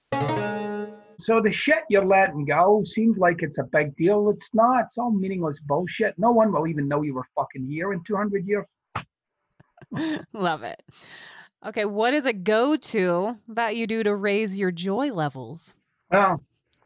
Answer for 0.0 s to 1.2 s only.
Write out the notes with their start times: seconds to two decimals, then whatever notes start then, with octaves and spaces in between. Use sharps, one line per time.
0.12 C#4
0.20 D3
0.28 D#4
0.36 G#3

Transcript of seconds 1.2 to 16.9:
so the shit you're letting go seems like it's a big deal. It's not. It's all meaningless bullshit. No one will even know you were fucking here in 200 years. Love it. Okay, what is a go to that you do to raise your joy levels? Well,